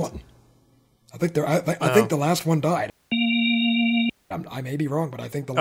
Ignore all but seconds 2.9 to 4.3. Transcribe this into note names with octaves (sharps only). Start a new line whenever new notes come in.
A#3